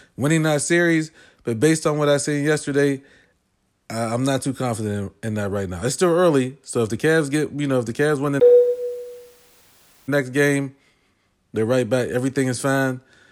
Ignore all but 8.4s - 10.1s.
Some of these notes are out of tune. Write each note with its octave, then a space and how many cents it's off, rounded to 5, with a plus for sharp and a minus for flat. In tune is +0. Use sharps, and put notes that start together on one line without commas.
B4 -20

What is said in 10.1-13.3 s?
next game, they're right back. Everything is fine.